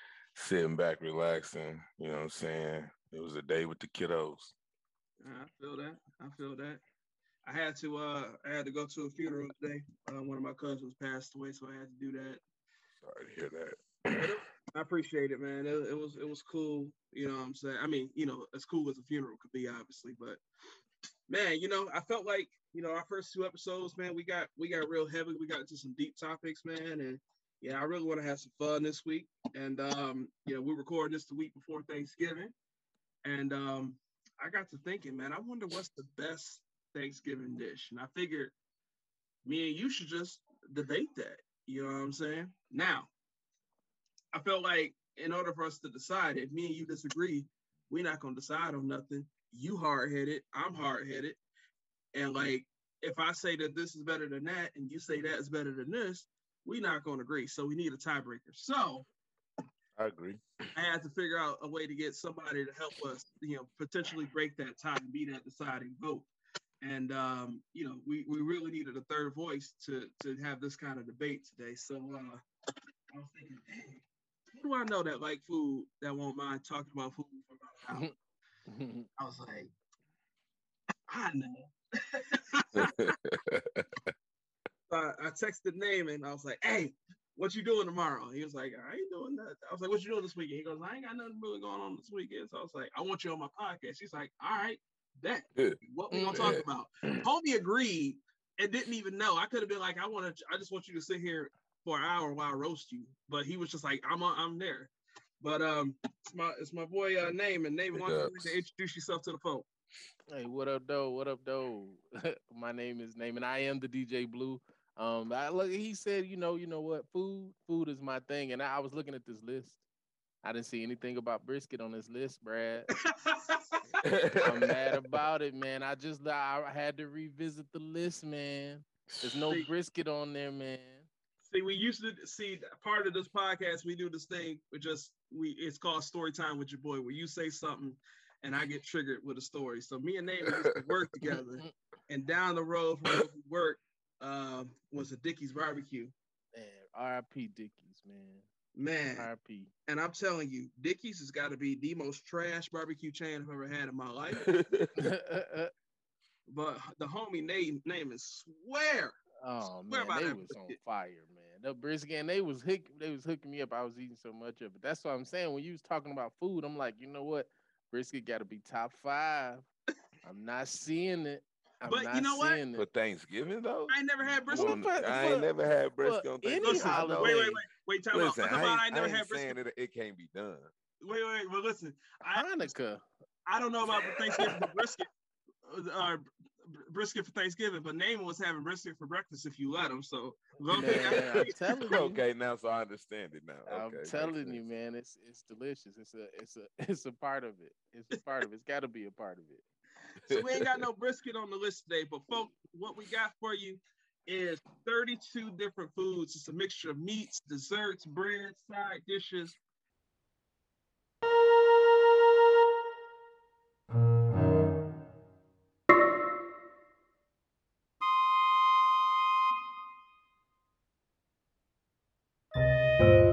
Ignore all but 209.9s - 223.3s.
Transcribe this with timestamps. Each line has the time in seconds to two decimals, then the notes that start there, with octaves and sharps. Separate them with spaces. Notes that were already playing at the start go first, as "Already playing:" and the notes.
211.23 A#4
213.89 A#2
214.33 F#2 D#3
215.89 F4 D5 C#6 E6 A#6 C7
218.01 C6 D#6
222.54 C#2 C3 D#5 A6
222.99 D2 G2 A#2 F4 C5 E6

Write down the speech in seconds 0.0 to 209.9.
sitting back, relaxing. You know what I'm saying? It was a day with the kiddos. I feel that. I feel that. I had to uh I had to go to a funeral today. Uh, one of my cousins passed away, so I had to do that. Sorry to hear that. I appreciate it, man. It, it, was it was cool. You know what I'm saying? I mean, you know, as cool as a funeral could be, obviously, but man, you know, I felt like, you know, our first two episodes, man, we got we got real heavy. We got into some deep topics, man. And yeah, I really want to have some fun this week. And um, you know, we're recording this the week before Thanksgiving. And um, I got to thinking, man, I wonder what's the best Thanksgiving dish. And I figured me and you should just debate that. You know what I'm saying? Now, I felt like in order for us to decide, if me and you disagree, we're not gonna decide on nothing. You hard headed, I'm hard headed, and like if I say that this is better than that, and you say that is better than this, we're not gonna agree. So we need a tiebreaker. So I agree. I had to figure out a way to get somebody to help us, you know, potentially break that tie and be that deciding vote. And um, you know, we, we really needed a third voice to to have this kind of debate today. So uh, I was thinking, dang, who do I know that like food that won't mind talking about food for about an hour? I was like, I know. so I, I texted Namon I was like, hey, what you doing tomorrow? He was like, I ain't doing that. I was like, what you doing this weekend? He goes, I ain't got nothing really going on this weekend. So I was like, I want you on my podcast. She's like, all right, that. What we gonna talk about? Homie agreed and didn't even know. I could have been like, I want to, I just want you to sit here for an hour while I roast you. But he was just like, I'm on, I'm there. But um, it's my it's my boy uh, name and name. Why don't introduce yourself to the phone? Hey, what up, though? What up, though? My name is Namon, and I am the DJ Blue. Um, I look. He said, you know, you know what? Food, food is my thing. And I, I was looking at this list. I didn't see anything about brisket on this list, Brad. I'm mad about it, man. I just I had to revisit the list, man. There's no brisket on there, man. See, we used to see part of this podcast. We do this thing. We just we it's called story time with your boy, where you say something and I get triggered with a story. So me and Nate used to work together, and down the road from where we worked um, was a Dickey's barbecue. Man, R.I.P. Dickeys, man. Man, R.I.P. and I'm telling you, Dickey's has got to be the most trash barbecue chain I've ever had in my life. but the homie name name is swear. Oh Swear man, they that was on fire, man. The brisket, and they was hook, they was hooking me up. I was eating so much of it. That's what I'm saying. When you was talking about food, I'm like, you know what? Brisket got to be top five. I'm not seeing it. I'm But you not know what? seeing For. Thanksgiving though, I ain't never had brisket. Well, but- I ain't but- never had brisket on any Thanksgiving. Listen, holiday- wait, wait, wait, wait. Time Listen, out. I ain't, I ain't never I ain't had brisket. saying that it can't be done. Wait, wait, well, listen. Hanukkah. I don't know about the Thanksgiving for brisket, uh, brisket for Thanksgiving, but Namon was having brisket for breakfast if you let him. So go Man, I'm telling you. Okay, now so I understand it now. I'm telling you, man, it's it's delicious. It's a it's a it's a part of it. It's a part of it. It's got to be a part of it. so we ain't got no brisket on the list today, but folks, what we got for you is 32 different foods. It's a mixture of meats, desserts, bread, side dishes,